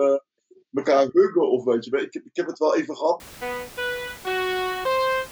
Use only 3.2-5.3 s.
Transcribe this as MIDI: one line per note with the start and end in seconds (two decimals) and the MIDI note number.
3.40 3.62 59
3.77 4.11 71
4.25 4.79 66
4.86 5.20 72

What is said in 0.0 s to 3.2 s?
eh, elkaar huggen? Of weet je, ik, heb- ik heb het wel even gehad